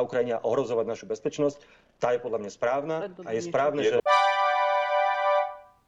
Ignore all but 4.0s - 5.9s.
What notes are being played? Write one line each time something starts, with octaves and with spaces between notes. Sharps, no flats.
D5 F#5 G5 B5 D6